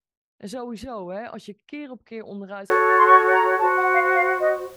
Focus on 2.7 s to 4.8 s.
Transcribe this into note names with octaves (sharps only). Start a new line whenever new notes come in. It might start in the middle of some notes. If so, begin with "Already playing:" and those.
Already playing: F#4 A4 C#5
C6
C#6
A#5
F#4 C5 A5
F#5
F5
F5
D#5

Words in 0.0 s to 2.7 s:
En sowieso, hè, als je keer op keer onderuit